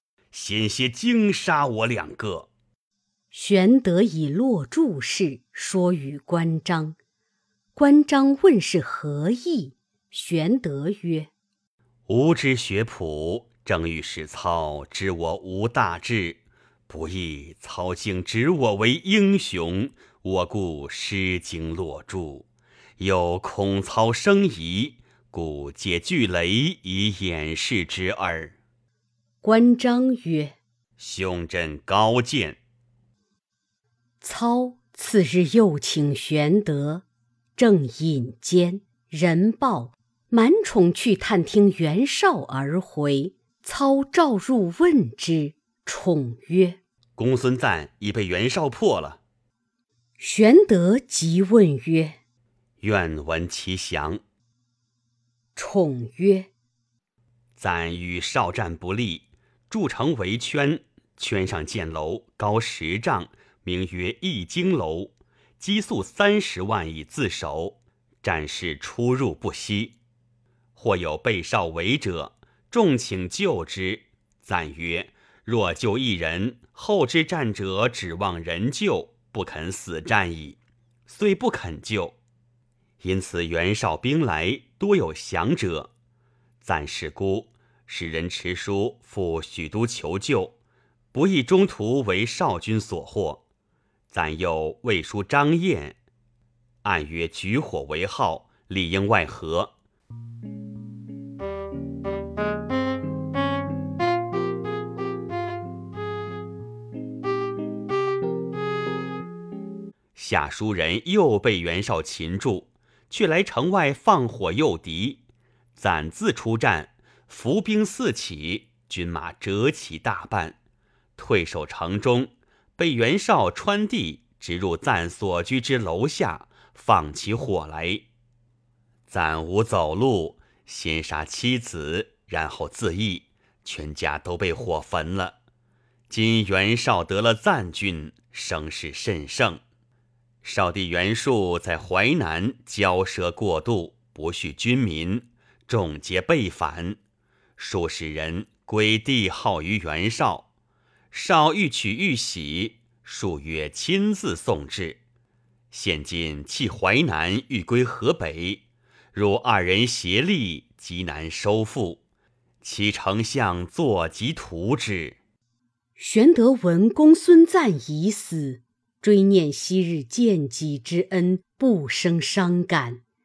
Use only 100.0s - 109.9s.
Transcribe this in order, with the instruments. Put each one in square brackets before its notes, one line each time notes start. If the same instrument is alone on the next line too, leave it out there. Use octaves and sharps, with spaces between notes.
[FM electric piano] A#2
G#3 C#4
A#2
G#3 C#4
[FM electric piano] D#2 [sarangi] G3
[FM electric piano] C#3 F3 A#3 C#4
[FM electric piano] D#2 [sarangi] G3
[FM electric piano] C#3 F3 A#3 C#4 [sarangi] G#3
[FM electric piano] G2 [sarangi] C4
[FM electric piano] D#3 G3 C4
[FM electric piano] G2 [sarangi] C#4
[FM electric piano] D#3 G3 C4
[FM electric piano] A#2 [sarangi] F4
[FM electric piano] F3 C4 F4 A#4 [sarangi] G4
[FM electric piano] A#2 [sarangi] G#4
[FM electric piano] F3 C4 F4 A#4 [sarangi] G4
[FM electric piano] G#2 [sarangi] F4
[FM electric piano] F3 C4
[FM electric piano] G#2 [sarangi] G#4
[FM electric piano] F3 C4
A#2
G#3 C4 D#4
[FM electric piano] A#2 [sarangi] G4
[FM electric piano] G#3 C4 D#4
[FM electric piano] C3 [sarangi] G4
[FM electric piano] F3 C4 G4 A#4
[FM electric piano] C3 [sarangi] G#4
[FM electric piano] F3 C4 G4 A#4
F3
G#3 C#4 G4